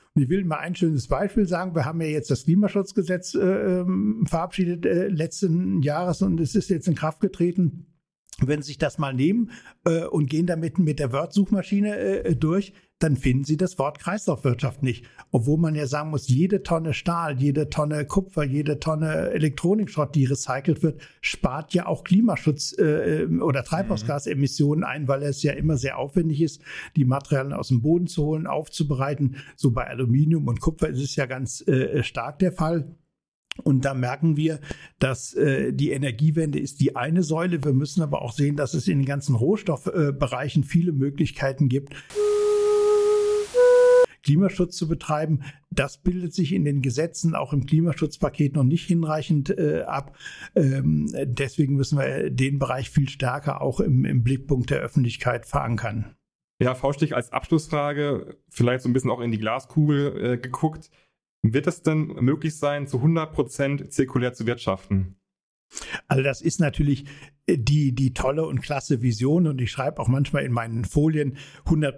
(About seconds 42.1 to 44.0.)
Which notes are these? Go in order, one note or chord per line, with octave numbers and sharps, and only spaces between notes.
G#4
B4